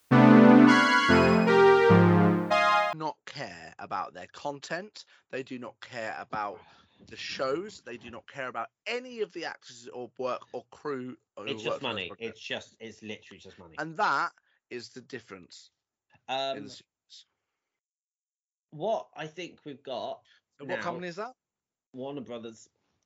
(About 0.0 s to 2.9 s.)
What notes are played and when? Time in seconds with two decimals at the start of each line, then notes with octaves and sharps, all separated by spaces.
0.11 C3 A3 B3 D4
0.67 B5 C#6 F6 F#6 G#6 C7
1.08 F2 C3 A3 D#7
1.47 G4 A#4
1.89 G#2 F3
2.50 D#5 F5 G#5 C6 D#6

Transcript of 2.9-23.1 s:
not care about their content. They do not care about the shows. They do not care about any of the actors or work or crew. who it's just money. It's just it's literally just money. and that is the difference. in Um, the what I think we've got So what company is that? Warner Brothers.